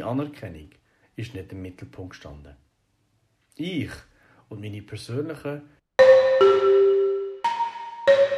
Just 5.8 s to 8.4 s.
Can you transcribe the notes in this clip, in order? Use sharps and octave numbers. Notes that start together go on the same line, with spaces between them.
C5
G4
A#5
C#5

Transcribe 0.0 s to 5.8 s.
Anerkennung, ist nicht im Mittelpunkt gestanden. Ich und meine persönlichen,